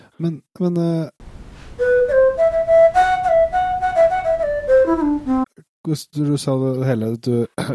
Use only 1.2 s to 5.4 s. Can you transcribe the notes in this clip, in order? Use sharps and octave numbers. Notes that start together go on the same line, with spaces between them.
B4
D5
C5
E5
E5
E5
F#5
F#5
E5
F#5
F#5
E5
F#5
E5
E5
D5
C5
E4
E4
D4
C4